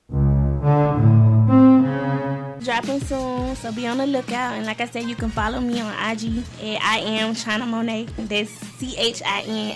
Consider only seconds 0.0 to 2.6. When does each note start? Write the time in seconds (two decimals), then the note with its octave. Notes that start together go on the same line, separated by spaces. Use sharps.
0.10 C#2
0.62 D3
0.96 A2
1.47 C4
1.81 C#3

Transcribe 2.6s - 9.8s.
dropping soon, so be on the lookout. And like I said, you can follow me on IG at I am China Monai. That's C H I N